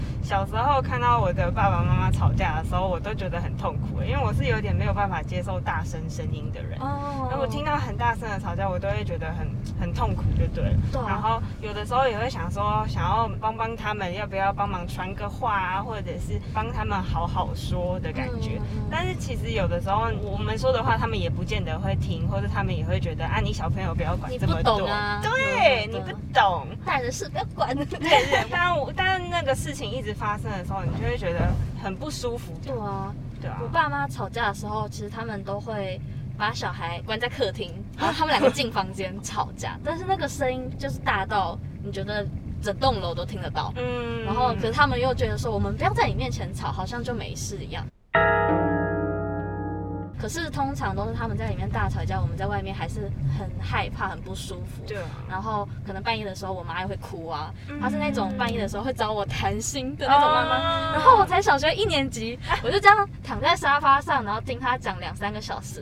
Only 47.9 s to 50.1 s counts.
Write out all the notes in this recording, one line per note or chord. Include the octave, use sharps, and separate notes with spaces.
B1 G2 E3 G#4 A#4 E5 A#5
F3 D4 D#4